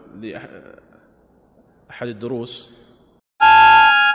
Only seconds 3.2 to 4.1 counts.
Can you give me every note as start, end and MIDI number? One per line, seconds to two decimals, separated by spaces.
3.41 4.10 80
3.41 3.88 81
3.41 4.10 89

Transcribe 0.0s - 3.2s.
لأحد الدروس